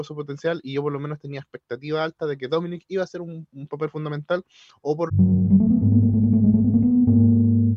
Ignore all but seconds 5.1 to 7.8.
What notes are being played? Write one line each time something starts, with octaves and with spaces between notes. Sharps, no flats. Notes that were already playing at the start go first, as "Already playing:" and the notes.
Already playing: G2 D3
F#3
G3
A3
B3
G#2 B3
A#3
A#3
A3
A#3
A3
G#3
A3
B3
A#3
B3
G#2 A#3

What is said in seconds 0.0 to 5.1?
su potencial y yo por lo menos tenía expectativa alta de que Dominic iba a ser un, un papel fundamental o por